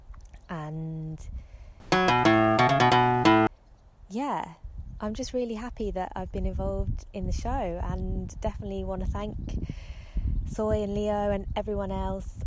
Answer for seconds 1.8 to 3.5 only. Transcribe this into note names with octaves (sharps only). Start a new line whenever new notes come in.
F#3
B2
A2
B2
C#3
B2
B2
A2